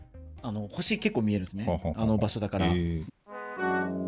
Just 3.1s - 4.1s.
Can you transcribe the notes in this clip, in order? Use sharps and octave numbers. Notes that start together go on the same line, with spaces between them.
G#3 B3
F#2 E3 G#3 D4 F#4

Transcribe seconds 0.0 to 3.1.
あの星結構見えるんですね。あの場所だから、へー。